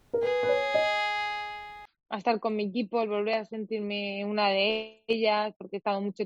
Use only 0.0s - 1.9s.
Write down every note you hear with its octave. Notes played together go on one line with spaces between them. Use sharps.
A#4
G#4 B4
B4
C#5
D#5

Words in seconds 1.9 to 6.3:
a estar con mi equipo, volver a sentirme una de ellas, porque he estado mucho